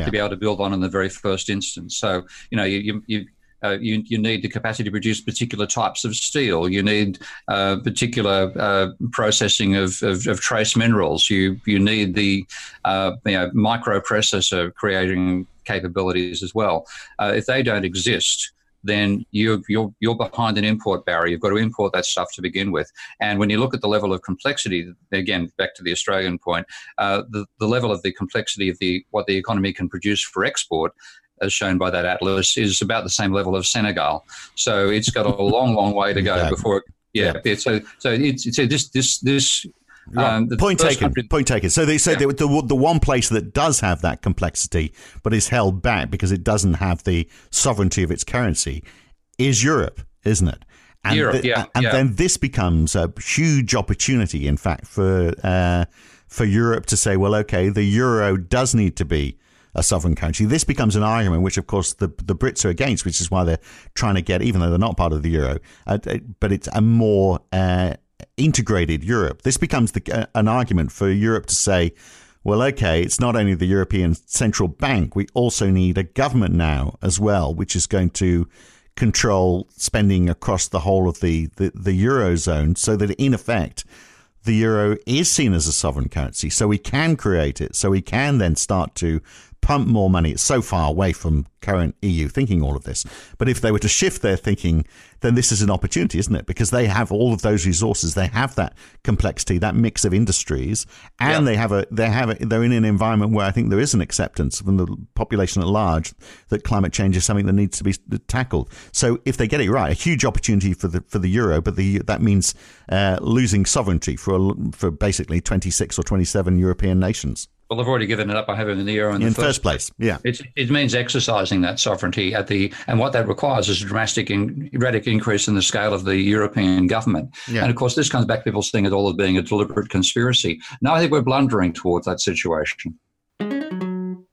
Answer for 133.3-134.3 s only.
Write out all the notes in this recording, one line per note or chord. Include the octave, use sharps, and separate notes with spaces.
G#3
C#4
D#4
F#3
F#3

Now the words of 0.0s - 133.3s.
to be able to build on in the very first instance. So you know you you uh, you, you need the capacity to produce particular types of steel. You need uh, particular uh, processing of, of, of, trace minerals. You you need the uh, you know, microprocessor creating capabilities as well. Uh, if they don't exist, then you're, you're, you're behind an import barrier. You've got to import that stuff to begin with. And when you look at the level of complexity, again, back to the Australian point, uh, the, the level of the complexity of the what the economy can produce for export as shown by that atlas, is about the same level of Senegal. So it's got a long, long way to go before. It, yeah, yeah. So so it's so this this this um, point taken. Country- point taken. So they say yeah. the, the one place that does have that complexity, but is held back because it doesn't have the sovereignty of its currency, is Europe, isn't it? And Europe, yeah, and yeah. then this becomes a huge opportunity, in fact, for uh, for Europe to say, well, okay, the euro does need to be a sovereign country. This becomes an argument, which of course the the Brits are against, which is why they're trying to get, even though they're not part of the euro, uh, uh but it's a more uh, integrated Europe. This becomes the, uh, an argument for Europe to say, well, okay, it's not only the European Central Bank, we also need a government now as well, which is going to control spending across the whole of the, the, the Eurozone so that in effect, the euro is seen as a sovereign currency. So we can create it. So we can then start to pump more money. It's so far away from current EU thinking all of this. But if they were to shift their thinking, then this is an opportunity, isn't it? Because they have all of those resources. They have that complexity, that mix of industries, and yeah. they have a, they have a, they're in an environment where I think there is an acceptance from the population at large that climate change is something that needs to be tackled. So if they get it right, a huge opportunity for the, for the euro, but the, that means uh, losing sovereignty for, for basically 26 or 27 European nations. Well, they've already given it up by having the euro in, in the first, first place. Yeah, it, it means exercising that sovereignty at the and what that requires is a dramatic, in, radical increase in the scale of the European government. Yeah. And of course, this comes back to people seeing it all as being a deliberate conspiracy. Now, I think we're blundering towards that situation.